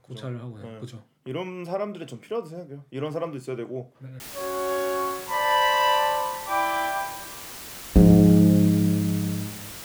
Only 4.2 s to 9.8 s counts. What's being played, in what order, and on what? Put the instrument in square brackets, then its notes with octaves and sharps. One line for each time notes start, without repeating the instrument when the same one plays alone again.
[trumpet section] C#4 F#4 C#5
C5 D5 A5 B5
E4 D5 G5 B5 D6
[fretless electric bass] G#2 [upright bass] F3